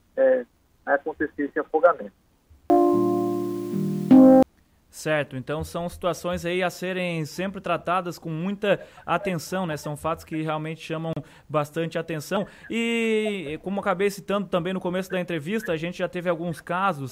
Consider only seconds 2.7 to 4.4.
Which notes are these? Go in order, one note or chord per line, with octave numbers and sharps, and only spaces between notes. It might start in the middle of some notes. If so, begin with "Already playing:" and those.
Already playing: D4 F4
A#2 G3 A#3
D#3 G3 A#3
C4 D#4